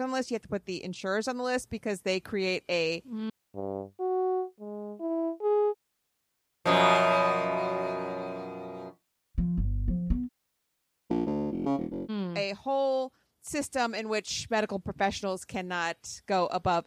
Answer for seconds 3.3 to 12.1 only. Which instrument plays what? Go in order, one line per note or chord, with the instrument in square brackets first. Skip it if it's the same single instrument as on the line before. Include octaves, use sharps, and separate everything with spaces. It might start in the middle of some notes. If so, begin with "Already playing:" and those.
[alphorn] G2
F#4
G#3
E4
G#4
[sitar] F#2 B2 F3
[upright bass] F3
G1
F3
B3
[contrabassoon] A#1
D2
F1
C#3
E1
F#1